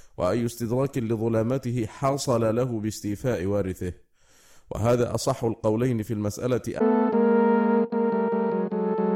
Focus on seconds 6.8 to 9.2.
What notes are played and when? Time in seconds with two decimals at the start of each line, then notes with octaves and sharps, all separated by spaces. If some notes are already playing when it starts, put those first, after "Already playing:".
Already playing: A3 B3 A4
7.12 G#3 A#3 A#4
7.92 G#3 A#3 A#4
8.12 G3 A3
8.32 G3 A3
8.51 F#3 G#3
8.71 F#3 G#3 A4
8.98 F#3 G#3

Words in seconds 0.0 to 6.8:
وأي استدراك لظلامته حصل له باستيفاء وارثه. وهذا أصح القولين في المسألة